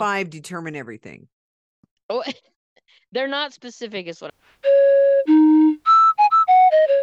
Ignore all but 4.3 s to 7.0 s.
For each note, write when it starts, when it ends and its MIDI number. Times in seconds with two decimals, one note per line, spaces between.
4.64 5.20 73
5.27 5.67 63
5.86 6.10 88
6.18 6.26 80
6.31 6.42 88
6.48 6.68 78
6.72 6.88 75
6.88 7.00 73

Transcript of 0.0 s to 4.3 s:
five determine everything. Oh, they're not specific is what